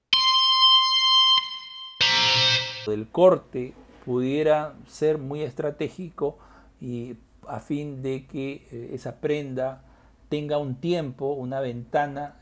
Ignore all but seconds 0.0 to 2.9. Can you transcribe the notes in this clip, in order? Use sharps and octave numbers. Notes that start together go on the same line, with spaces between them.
C6
C5 A#5